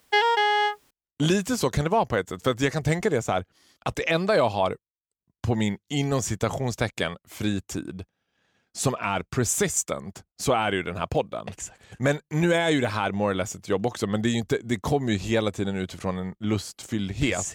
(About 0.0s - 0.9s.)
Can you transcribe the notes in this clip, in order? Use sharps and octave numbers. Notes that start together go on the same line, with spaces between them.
G#4
A#4
G#4